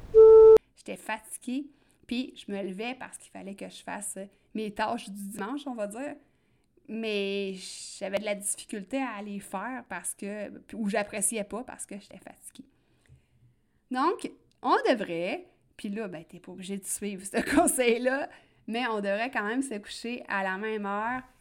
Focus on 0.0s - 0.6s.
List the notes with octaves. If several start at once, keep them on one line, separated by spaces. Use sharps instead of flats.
A4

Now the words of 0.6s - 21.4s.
j'étais fatiguée, puis je me levais parce qu'il fallait que je fasse mes tâches du dimanche, on va dire mais j'avais de la difficulté à les faire parce que, ou j'appréciais pas parce que j'étais fatiguée. Donc, on devrait, puis là, ben, t'es pas obligé de suivre ce conseil-là, mais on devrait quand même se coucher à la même heure,